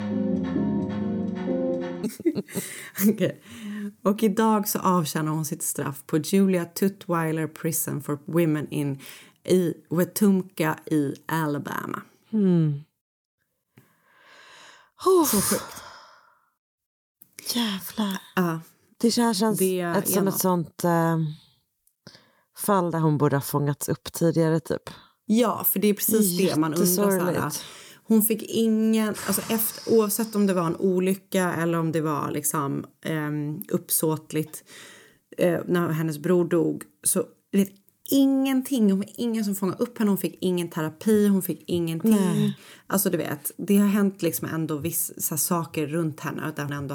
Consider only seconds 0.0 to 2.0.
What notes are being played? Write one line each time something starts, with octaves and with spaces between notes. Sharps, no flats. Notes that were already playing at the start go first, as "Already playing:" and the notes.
Already playing: G#2
F#3 C4
F2
C#3 G#3 D#4 F#4
G#2
F#3 A#3
F#3
C4 F4 C5
F3